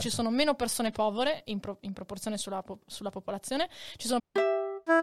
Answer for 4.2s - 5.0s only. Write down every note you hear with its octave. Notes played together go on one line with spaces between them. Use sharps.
G4 E5
E4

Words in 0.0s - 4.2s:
Ci sono meno persone povere in, pro- in proporzione sulla, po- sulla popolazione, ci sono